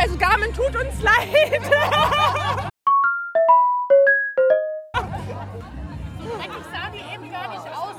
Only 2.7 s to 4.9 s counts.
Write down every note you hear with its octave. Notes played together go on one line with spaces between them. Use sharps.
C#6
F6
E5
B5
C#5
G#6
C5
D#5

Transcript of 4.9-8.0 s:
dreckig sah die eben gar nicht aus.